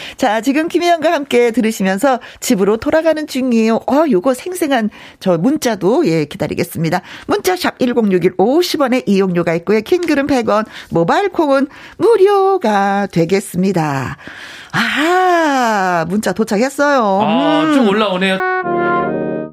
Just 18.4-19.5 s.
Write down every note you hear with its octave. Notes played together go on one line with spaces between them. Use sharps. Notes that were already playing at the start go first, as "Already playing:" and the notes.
Already playing: F#4
D#2 C#3 F#3 F4
D#4